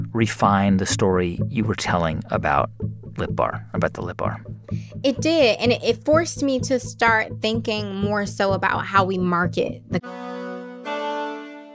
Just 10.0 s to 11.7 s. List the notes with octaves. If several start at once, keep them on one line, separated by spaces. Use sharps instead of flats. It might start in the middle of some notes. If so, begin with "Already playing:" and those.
F#3 B3
A3 D4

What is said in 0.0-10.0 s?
refine the story you were telling about Lip Bar, about the Lip Bar. It did. And it, it forced me to start thinking more so about how we market the